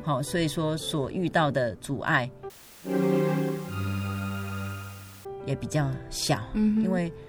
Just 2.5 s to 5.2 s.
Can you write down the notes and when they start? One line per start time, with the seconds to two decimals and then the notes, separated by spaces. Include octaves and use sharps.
2.82 D#3 F#3 C#4 G4 C5
3.63 G2 D#6 F6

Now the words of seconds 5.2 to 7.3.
也比较小，嗯，因为